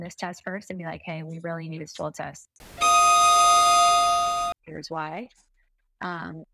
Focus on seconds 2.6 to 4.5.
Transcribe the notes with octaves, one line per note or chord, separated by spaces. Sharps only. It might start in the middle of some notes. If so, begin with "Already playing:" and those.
F5 D#6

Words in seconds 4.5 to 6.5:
Here's why. Um,